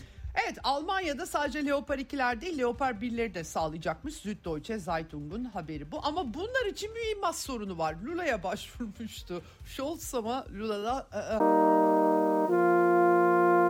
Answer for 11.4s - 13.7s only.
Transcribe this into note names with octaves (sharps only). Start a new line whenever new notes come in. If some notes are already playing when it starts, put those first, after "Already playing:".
Already playing: G3 A#3 D#4
F3 A#3 F4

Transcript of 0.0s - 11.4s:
Evet Almanya'da sadece Leopard 2'ler değil Leopard 1'leri de sağlayacakmış. Süddeutsche Zeitung'un haberi bu. Ama bunlar için mühimmat sorunu var. Lula'ya başvurmuştu. Scholz ama Lula'da